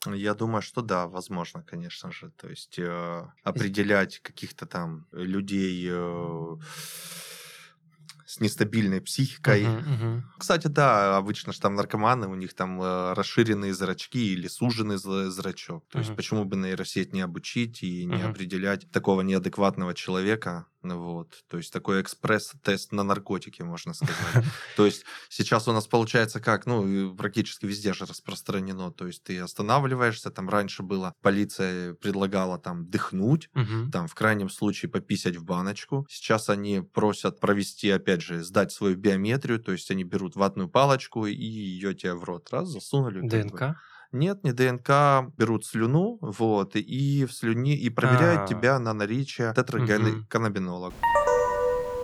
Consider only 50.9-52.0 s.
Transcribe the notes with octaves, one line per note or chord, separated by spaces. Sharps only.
A#5
D5
B4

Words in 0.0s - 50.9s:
Я думаю, что да, возможно, конечно же. То есть э, определять каких-то там людей э, с нестабильной психикой. Мгм, мгм. Кстати, да, обычно же там наркоманы, у них там э, расширенные зрачки или суженный зра- зрачок. То есть Мгм. почему бы нейросеть не обучить и не Мгм. определять такого неадекватного человека? Вот. То есть такой экспресс-тест на наркотики, можно сказать. То есть сейчас у нас получается как, ну, практически везде же распространено. То есть ты останавливаешься, там раньше было, полиция предлагала там дыхнуть, там в крайнем случае пописать в баночку. Сейчас они просят провести, опять же, сдать свою биометрию, то есть они берут ватную палочку и ее тебе в рот раз засунули. бы. Нет, не ДНК, берут слюну, вот, и в слюне, и проверяют А. тебя на наличие тетрагонабинола.